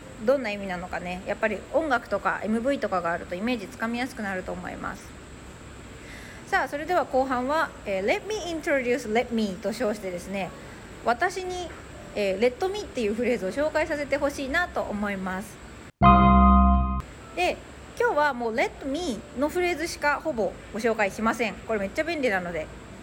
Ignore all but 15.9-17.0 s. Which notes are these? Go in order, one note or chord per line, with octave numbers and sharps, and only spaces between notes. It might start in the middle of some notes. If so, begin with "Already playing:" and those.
C2 F5 C6 D#6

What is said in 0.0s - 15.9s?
どんな意味なのかねやっぱり音楽とか MV とかがあるとイメージつかみやすくなると思います。さあそれでは後半は、えー、Let me introduce let me と称してですね 私に、えー、Let me っていうフレーズを紹介させてほしいなと思います。